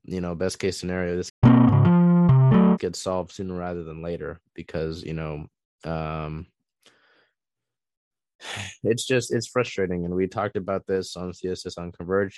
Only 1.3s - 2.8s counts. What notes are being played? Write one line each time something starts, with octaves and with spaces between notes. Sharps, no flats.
B2 A#3 C4
G#2 C#3
F3
C3
F#3 A3